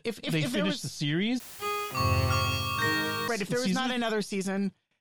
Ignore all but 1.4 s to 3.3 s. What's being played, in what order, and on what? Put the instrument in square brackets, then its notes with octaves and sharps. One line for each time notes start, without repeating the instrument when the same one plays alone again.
[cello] G#4
[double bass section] F2 G#2 [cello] C3 [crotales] C#6 D6
[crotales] C#6 D6 F6
[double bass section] G#2 D#3 [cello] A#4 [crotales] G6 A#6